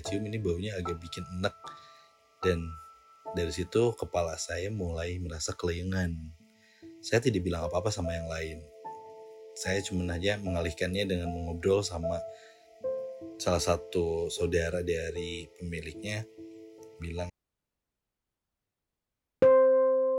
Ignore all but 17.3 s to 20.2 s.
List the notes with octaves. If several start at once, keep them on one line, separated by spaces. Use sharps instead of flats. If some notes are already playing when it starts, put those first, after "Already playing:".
C5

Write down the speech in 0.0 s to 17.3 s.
cium ini baunya agak bikin enak dan dari situ kepala saya mulai merasa kelayangan. Saya tidak bilang apa-apa sama yang lain. Saya cuma aja mengalihkannya dengan mengobrol sama salah satu saudara dari pemiliknya bilang